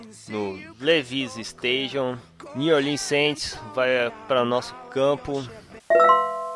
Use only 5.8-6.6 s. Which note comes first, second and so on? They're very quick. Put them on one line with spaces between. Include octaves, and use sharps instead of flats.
E5 B4 E6 F5 C6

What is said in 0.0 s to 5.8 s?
no Levis Stadium. New Orleans Saints vai para o nosso campo